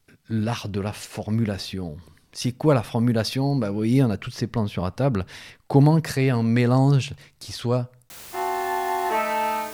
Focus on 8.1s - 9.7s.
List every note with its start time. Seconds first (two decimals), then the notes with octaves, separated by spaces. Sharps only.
8.32 C4 F4 F#4 A5
9.09 A3 D#4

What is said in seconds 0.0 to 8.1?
l'art de la formulation. C'est quoi la formulation? Ben, Vous voyez, on a toutes ces plantes sur la table. Comment créer un mélange qui soit